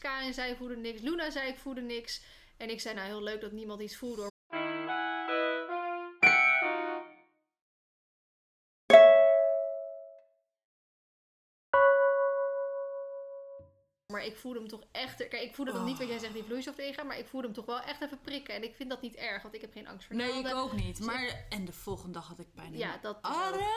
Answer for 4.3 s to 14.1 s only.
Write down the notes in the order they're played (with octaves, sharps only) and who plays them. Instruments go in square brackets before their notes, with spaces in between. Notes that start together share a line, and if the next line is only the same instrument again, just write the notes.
[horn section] D#3 E4
E4 F#5 G#5
E4 B4 D#5
F4
[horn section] E5 F#5 G5 [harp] C#7 D7
[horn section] D#4 F4 F#4
[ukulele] C#5 E5
[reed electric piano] C#5 B5 C#6 F#6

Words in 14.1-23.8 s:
Maar ik voelde hem toch echt... Kijk, ik voelde dan niet wat jij zegt die vloeistof tegengaan. Maar ik voelde hem toch wel echt even prikken. En ik vind dat niet erg. Want ik heb geen angst voor Nee, naalden. ik ook niet. Dus Maar, en de volgende dag had ik bijna Ja, dat arm.